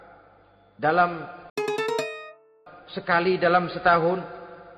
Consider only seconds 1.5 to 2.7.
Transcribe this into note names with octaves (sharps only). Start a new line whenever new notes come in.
G#4
G#4
A4
A#4
D#5